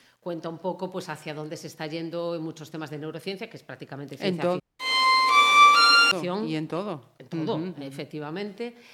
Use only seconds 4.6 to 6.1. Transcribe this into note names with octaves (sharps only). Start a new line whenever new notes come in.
C6
D6
F6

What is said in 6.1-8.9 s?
ficción. Y en todo. En todo, efectivamente.